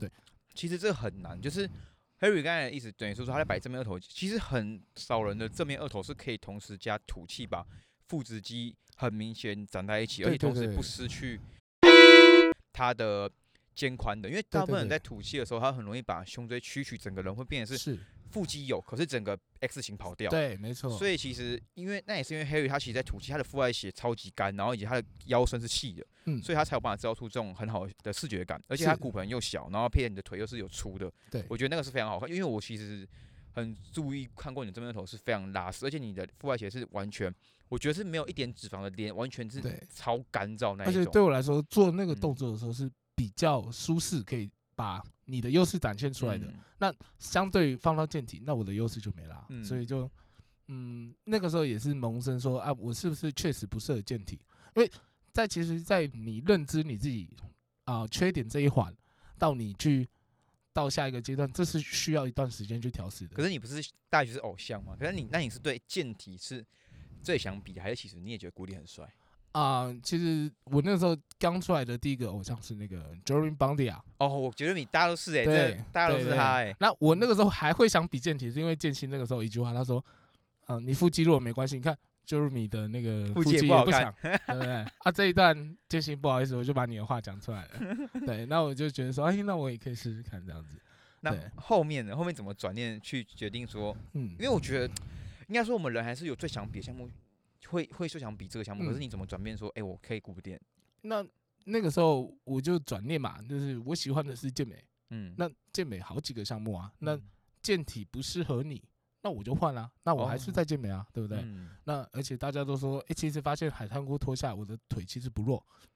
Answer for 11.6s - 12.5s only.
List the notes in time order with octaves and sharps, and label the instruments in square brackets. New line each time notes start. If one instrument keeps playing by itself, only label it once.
[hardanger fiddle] E4 B4 [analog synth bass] F4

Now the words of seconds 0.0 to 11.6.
对，其实这个很难，就是 Harry 刚才的意思等于说说他在摆正面二头，其实很少人的正面二头是可以同时加吐气，把 腹直肌很明显长在一起，而且同时不失去